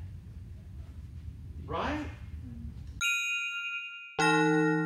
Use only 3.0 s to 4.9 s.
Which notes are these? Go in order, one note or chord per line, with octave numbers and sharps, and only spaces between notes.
F6 D7 D#7 F7
E3 D#4 F6 A#6